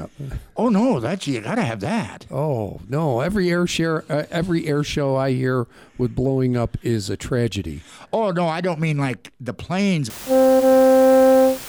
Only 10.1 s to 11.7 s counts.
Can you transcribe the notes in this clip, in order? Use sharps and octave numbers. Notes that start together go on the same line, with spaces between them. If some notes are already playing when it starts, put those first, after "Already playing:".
C4
C4